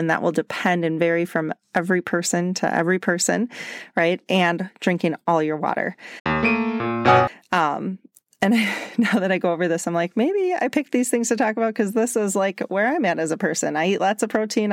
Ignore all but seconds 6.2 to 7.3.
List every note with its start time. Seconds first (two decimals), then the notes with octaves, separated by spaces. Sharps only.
6.26 D#2
6.43 A3 A#3 D7 D#7
6.80 A#2
7.05 G1 B2 C#5 F#5 G#5 D#6